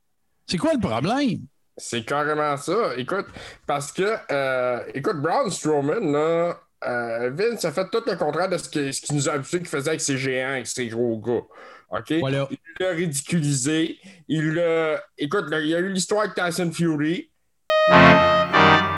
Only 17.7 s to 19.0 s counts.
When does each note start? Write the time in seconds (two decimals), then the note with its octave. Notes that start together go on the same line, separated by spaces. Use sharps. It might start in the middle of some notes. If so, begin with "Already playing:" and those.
Already playing: D#5
17.89 F2 C#3 F3 A3 C4
18.52 F#2 D#3 G3 D5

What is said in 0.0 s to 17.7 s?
C'est quoi le problème? C'est carrément ça. Écoute, parce que, euh, écoute, Braun Strowman, là, euh, Vince a fait tout le contraire de ce qu'il ce nous a habitué qu'il faisait avec ses géants, avec ses gros gars. OK? Voilà. Il l'a ridiculisé. Il l'a. Écoute, il y a eu l'histoire avec Tyson Fury.